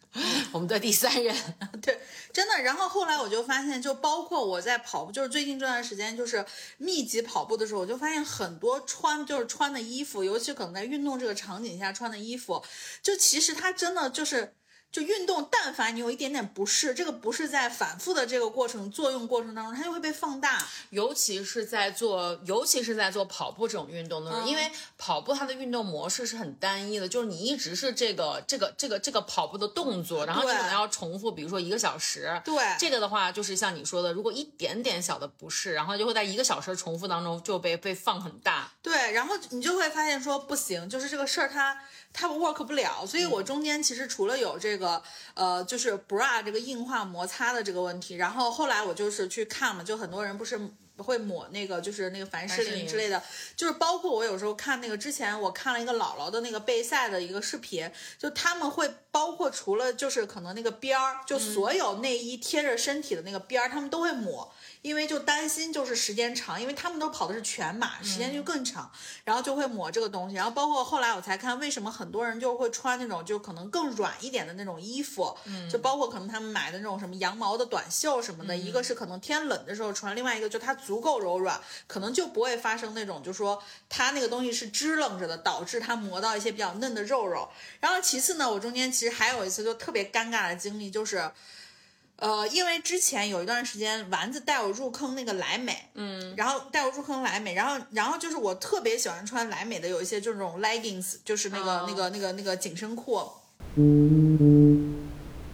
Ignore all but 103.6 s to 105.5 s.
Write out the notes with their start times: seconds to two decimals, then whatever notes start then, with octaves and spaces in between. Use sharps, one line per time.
103.78 D3
104.08 D#3
104.39 D3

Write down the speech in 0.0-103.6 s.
我们的第三人，对，真的。然后后来我就发现，就包括我在跑步，就是最近这段时间，就是密集跑步的时候，我就发现很多穿就是穿的衣服，尤其可能在运动这个场景下穿的衣服，就其实它真的就是。就运动，但凡你有一点点不适，这个不适在反复的这个过程作用过程当中，它就会被放大。尤其是在做，尤其是在做跑步这种运动的时候，因为跑步它的运动模式是很单一的，就是你一直是这个这个这个这个跑步的动作，然后你可能要重复，比如说一个小时。对，这个的话就是像你说的，如果一点点小的不适，然后就会在一个小时重复当中就被被放很大。对，然后你就会发现说不行，就是这个事儿它。它 work 不了，所以我中间其实除了有这个，呃，就是 bra 这个硬化摩擦的这个问题，然后后来我就是去看嘛，就很多人不是 会抹那个，就是那个凡士林之类的，就是包括我有时候看那个之前我看了一个姥姥的那个备赛的一个视频，就他们会包括除了就是可能那个边儿，就所有内衣贴着身体的那个边儿，他们都会抹。因为就担心就是时间长，因为他们都跑的是全马，时间就更长，然后就会抹这个东西。然后包括后来我才看，为什么很多人就会穿那种就可能更软一点的那种衣服，就包括可能他们买的那种什么羊毛的短袖什么的，一个是可能天冷的时候穿，另外一个就它足够柔软，可能就不会发生那种就说它那个东西是支棱着的，导致它磨到一些比较嫩的肉肉。然后其次呢，我中间其实还有一次就特别尴尬的经历就是。呃，因为之前有一段时间，丸子带我入坑那个莱美，嗯，然后带我入坑莱美，然后然后就是我特别喜欢穿莱美的，有一些这种 leggings，就是那个那个那个那个紧身裤。